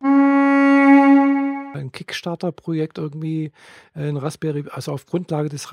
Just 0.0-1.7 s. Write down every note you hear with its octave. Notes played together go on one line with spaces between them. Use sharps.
C#4